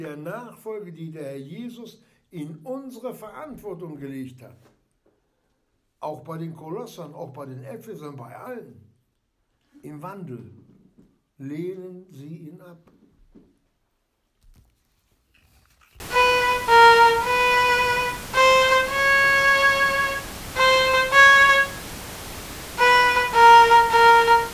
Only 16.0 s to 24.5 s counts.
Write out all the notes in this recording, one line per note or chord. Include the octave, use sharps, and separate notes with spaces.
B4
A#4
B4
C5
C#5
C5
C#5
B4
A#4
A#4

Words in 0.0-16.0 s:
der Nachfolge, die der Herr Jesus in unsere Verantwortung gelegt hat. Auch bei den Kolossern, auch bei den Ephesern, bei allen. Im Wandel lehnen sie ihn ab.